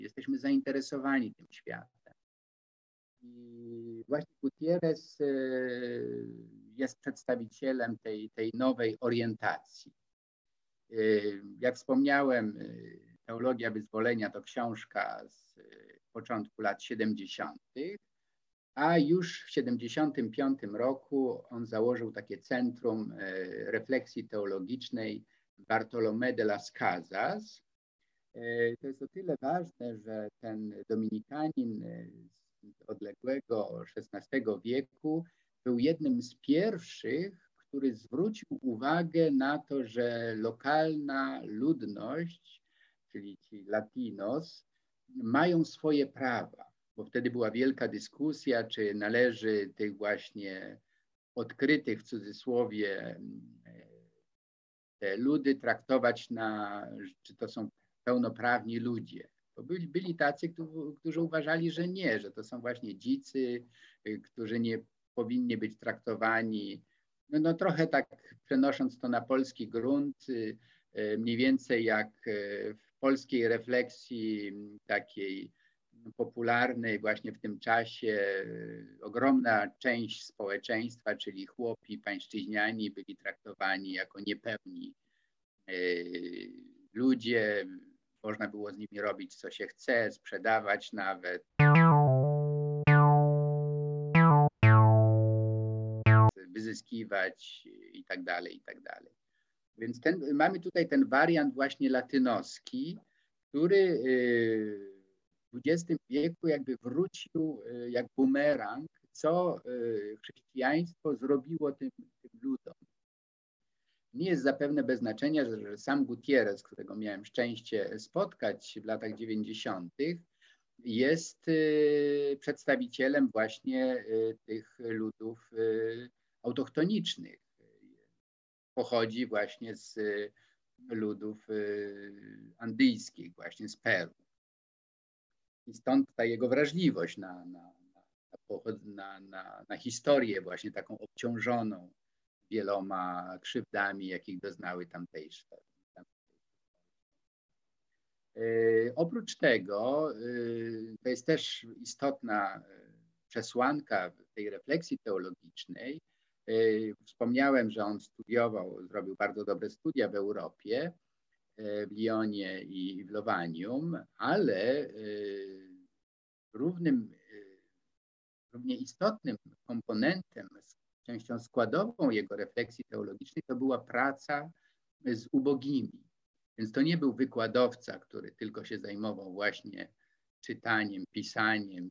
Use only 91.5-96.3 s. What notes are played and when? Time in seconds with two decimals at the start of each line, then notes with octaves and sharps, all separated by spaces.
91.59 D3
91.75 E3
91.92 D3
92.07 C3
92.23 D3
92.87 D3
94.15 E3
94.31 D3
94.63 A2
96.06 A2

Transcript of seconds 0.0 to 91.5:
jesteśmy zainteresowani tym światem. I właśnie Gutierrez y, jest przedstawicielem tej, tej nowej orientacji. Jak wspomniałem, Teologia Wyzwolenia to książka z początku lat 70., a już w 75 roku on założył takie centrum e, refleksji teologicznej Bartolomé de las Casas. E, to jest o tyle ważne, że ten dominikanin z odległego XVI wieku był jednym z pierwszych, który zwrócił uwagę na to, że lokalna ludność czyli ci Latinos, mają swoje prawa, bo wtedy była wielka dyskusja, czy należy tych właśnie odkrytych w cudzysłowie te ludy traktować na, czy to są pełnoprawni ludzie. Bo byli, byli tacy, którzy uważali, że nie, że to są właśnie dzicy, którzy nie powinni być traktowani, no, no trochę tak przenosząc to na polski grunt, mniej więcej jak w polskiej refleksji takiej popularnej właśnie w tym czasie ogromna część społeczeństwa, czyli chłopi pańszczyźniani byli traktowani jako niepełni e, ludzie. Można było z nimi robić co się chce, sprzedawać nawet,